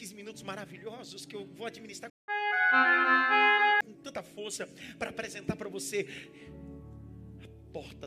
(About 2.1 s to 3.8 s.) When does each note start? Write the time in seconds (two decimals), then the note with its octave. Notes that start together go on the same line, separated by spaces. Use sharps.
2.29 G#4
2.52 F#5
2.73 C4
2.85 F4
3.04 C4
3.30 G#4
3.59 G#4